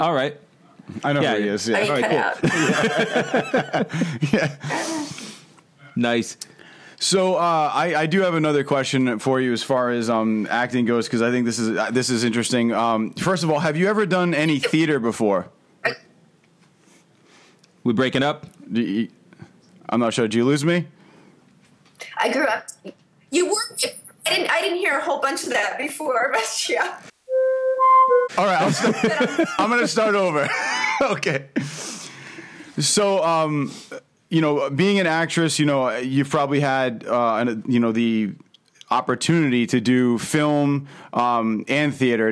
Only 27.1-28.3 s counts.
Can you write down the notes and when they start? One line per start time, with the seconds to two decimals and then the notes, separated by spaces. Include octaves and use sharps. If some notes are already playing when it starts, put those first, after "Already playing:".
27.29 C5
27.79 C6
28.09 B4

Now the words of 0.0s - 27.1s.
All right. I know Yeah, who he is. Yeah. I mean, All right, cut cool. out. Nice. So uh, I, I do have another question for you as far as um, acting goes because I think this is uh, this is interesting. Um, first of all, have you ever done any theater before? We breaking up? I'm not sure. Did you lose me? I grew up. You were. I didn't. I didn't hear a whole bunch of that before, but yeah.